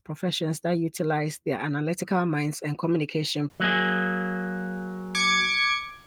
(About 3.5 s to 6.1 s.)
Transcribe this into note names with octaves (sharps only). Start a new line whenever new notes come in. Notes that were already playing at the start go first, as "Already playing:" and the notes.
F#3 A#3 G#4
D6 G#6 C#7